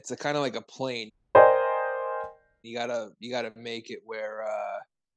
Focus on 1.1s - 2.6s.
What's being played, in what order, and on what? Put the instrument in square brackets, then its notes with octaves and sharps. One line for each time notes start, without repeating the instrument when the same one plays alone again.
[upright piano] A#4 C5 D5 D#5 G5 G#5